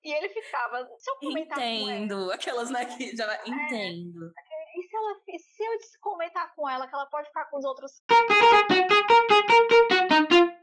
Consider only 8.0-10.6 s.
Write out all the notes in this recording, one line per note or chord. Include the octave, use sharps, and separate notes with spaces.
A#4
G#4
A#4
G#4
F#4
G#4
A#4
G#4
A#4
A#4
F#4
D#4
F4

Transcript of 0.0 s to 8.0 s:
E ele ficava, se eu comentar com ela. Entendo. Aquelas, né, que já... Entendo. E se ela se eu comentar com ela que ela pode ficar com os outros